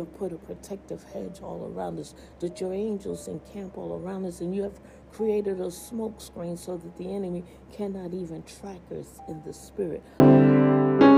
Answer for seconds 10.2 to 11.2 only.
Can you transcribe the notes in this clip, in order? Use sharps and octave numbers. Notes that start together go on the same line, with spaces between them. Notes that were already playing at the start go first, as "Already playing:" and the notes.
Already playing: D3 G3 C4 E4
G#3 C#4